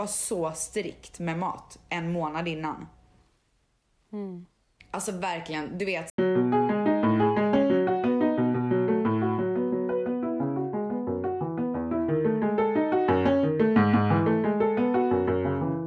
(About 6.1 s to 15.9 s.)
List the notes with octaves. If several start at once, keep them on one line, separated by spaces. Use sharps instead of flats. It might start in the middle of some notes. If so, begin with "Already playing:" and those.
F#3
B2
G#4
G#3
D#4
A2
G#4
G#3
C#4
F#3
F#4
B3
D#4
B2
B2
F#3
A3
A2
F#4
F#3
B3
F#3
B4
B3
E4
C#3
F#4
G#3
B3
F#2
F#4
E3
B3
E2
E4
D#3
A3
G#3
A4
D#4
F#4
F#2
C#4
D#3
A3
G#2
G#2
E3
A3
G#3
A4
B3
F#4
F#2
F#2
C#3
E3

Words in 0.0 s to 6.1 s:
var så strikt med mat en månad innan. Mm. Alltså verkligen, du vet